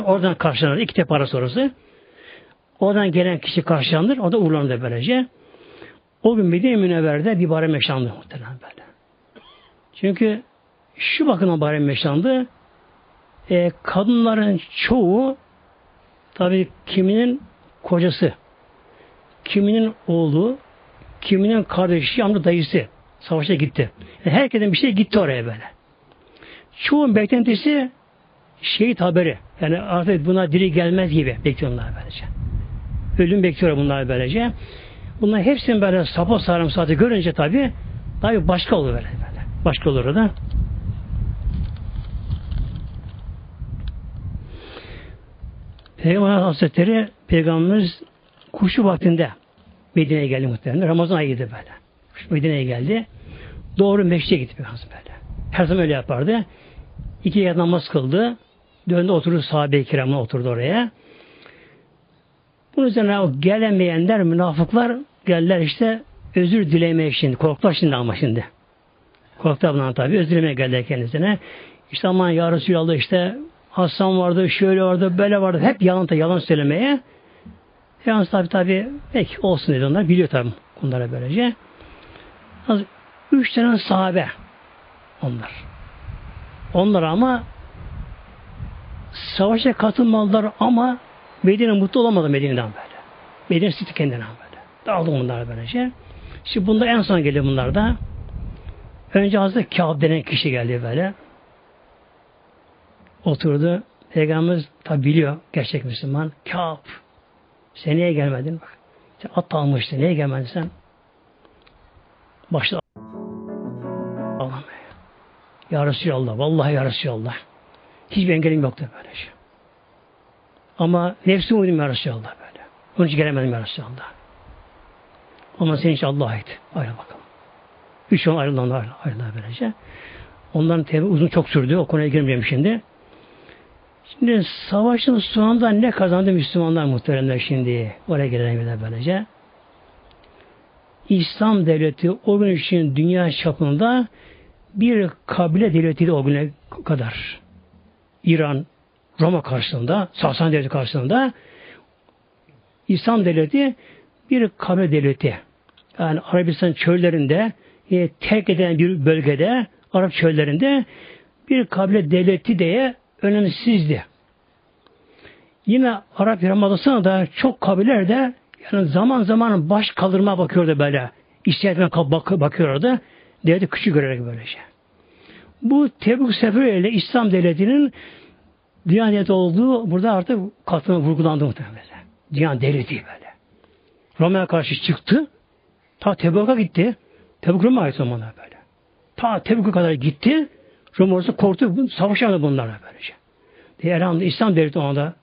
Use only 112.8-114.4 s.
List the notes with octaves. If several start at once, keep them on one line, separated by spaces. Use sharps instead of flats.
A2
F#3 A3 D4 G#4
A2
F#3 A3 D4 G#4
B2
F#3 A3 C#4 E4
B2
F#3 A3 C#4 E4